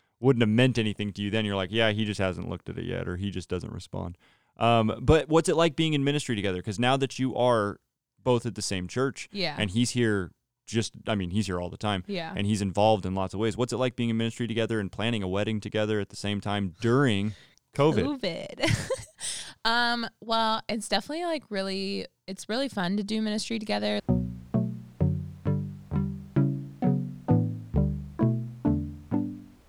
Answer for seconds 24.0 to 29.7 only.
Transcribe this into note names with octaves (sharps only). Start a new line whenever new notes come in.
C#2 B2 F#3 B3
B2 F#3 A3
F#2 D3 F#3
G2 D3 G3
E2 D3 G3
C#3 G3 C#4 E4
C#3 F#3 B3
A2 E3 B3 D4
D2 D3 G3
B2 A3 E4
E2 D3 A3 D4
A2 G3 B3 D4